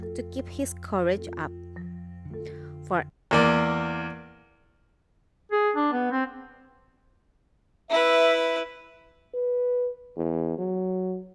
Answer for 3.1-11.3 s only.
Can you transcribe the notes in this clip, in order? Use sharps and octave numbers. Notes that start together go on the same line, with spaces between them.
E2 A#3 D5
G#4
D4
B3
C4
E4 B4 E5
B4
E2
F#3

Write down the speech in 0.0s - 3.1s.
to keep his courage up. For